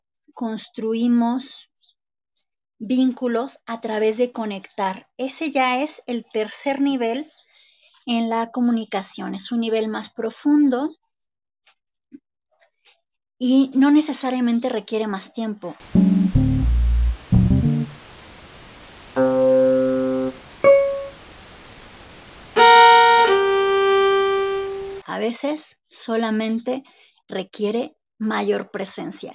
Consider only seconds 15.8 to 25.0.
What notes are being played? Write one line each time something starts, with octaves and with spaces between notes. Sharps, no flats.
F#3 G#3 C#4 D4
D1 A2 D3 C4
A#1
F1 D2 A#2 F#3
E2 C3 G3 C4
D3 A#3
C3
C#5
A#4 F#5
G4